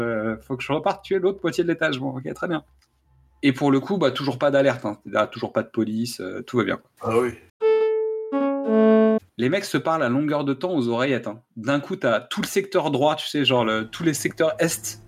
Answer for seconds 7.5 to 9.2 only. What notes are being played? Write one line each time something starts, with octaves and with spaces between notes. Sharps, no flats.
A4
C#4
A3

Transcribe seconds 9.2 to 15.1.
les mecs se parlent à longueur de temps aux oreillettes. hein. D'un coup, t'as tout le secteur droit, tu sais, genre le- tous les secteurs est